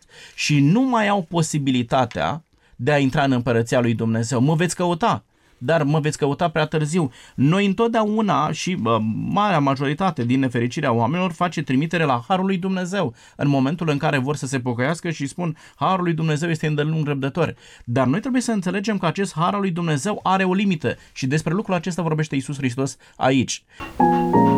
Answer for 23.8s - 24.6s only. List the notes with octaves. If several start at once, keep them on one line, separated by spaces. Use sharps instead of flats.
F3 B3 G#5
A#2 F3 G#3 C#4 A#5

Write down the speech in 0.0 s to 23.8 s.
și nu mai au posibilitatea de a intra în împărăția lui Dumnezeu. Mă veți căuta, dar mă veți căuta prea târziu. Noi întotdeauna și uh, marea majoritate din nefericirea oamenilor face trimitere la Harul lui Dumnezeu în momentul în care vor să se pocăiască și spun Harul lui Dumnezeu este îndelung răbdător. Dar noi trebuie să înțelegem că acest Har al lui Dumnezeu are o limită și despre lucrul acesta vorbește Isus Hristos aici.